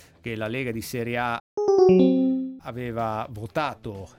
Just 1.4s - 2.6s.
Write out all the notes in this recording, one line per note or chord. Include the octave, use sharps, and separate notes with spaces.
G#4
G4
F#4
F#3
C4